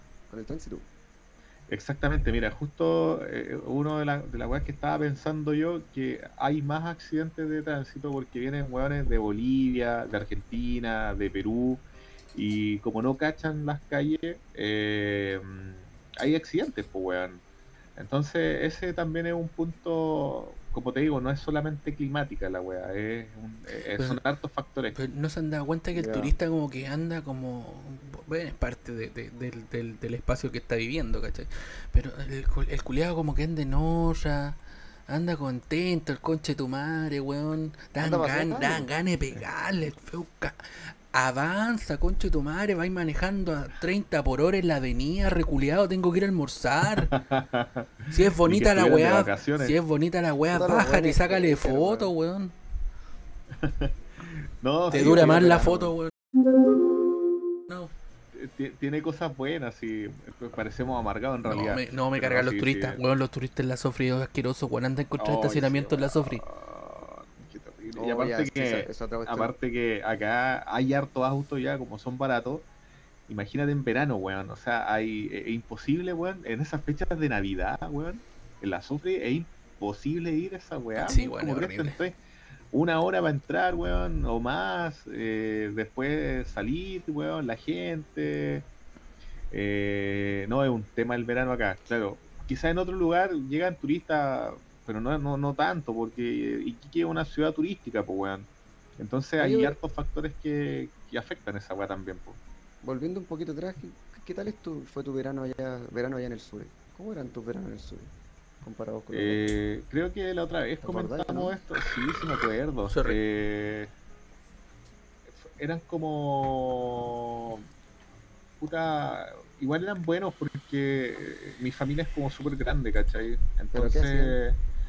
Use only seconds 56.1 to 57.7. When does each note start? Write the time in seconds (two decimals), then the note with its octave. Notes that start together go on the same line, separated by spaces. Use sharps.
56.34 C4
56.44 C5
56.55 C4
56.66 G#4
56.76 F4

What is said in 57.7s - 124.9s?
no. Ti- Tiene cosas buenas y parecemos amargados en No realidad. me, no me cargan los sí, turistas, sí. weón, los turistas en la Sofri es asqueroso, weón, andan contra Ay, estacionamiento en la Sofri. Y aparte ya, que, esa- esa otra cuestión. aparte que acá hay hartos autos ya, como son baratos. Imagínate en verano, weón. O sea, hay, es imposible, weón. En esas fechas de Navidad, weón. En la Sofri es imposible ir a esa weá. Sí, weón, como es una hora para entrar, weón, o más. eh, después salir, weón, la gente. Eh, no, es un tema el verano acá, claro. Quizás en otro lugar llegan turistas, pero no, no, no tanto, porque Iquique es una ciudad turística, pues, weón. Entonces hay Oye, hartos factores que, que afectan esa weá también, pues. Volviendo un poquito atrás, ¿qué, qué tal es tu, fue tu verano allá, verano allá en el sur? ¿Cómo eran tus veranos en el sur? Comparados con los Eh, creo que la otra vez ¿Te acordás, comentamos no? esto, sí, sí me acuerdo. Sorry. Eh, eran como puta, igual eran buenos porque mi familia es como súper grande, ¿cachai? qué Entonces,